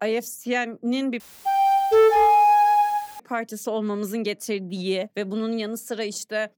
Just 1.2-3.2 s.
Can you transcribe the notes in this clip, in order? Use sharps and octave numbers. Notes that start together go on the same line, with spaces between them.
G5
A4
G#5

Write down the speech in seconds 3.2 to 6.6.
parçası olmamızın getirdiği ve bunun yanı sıra işte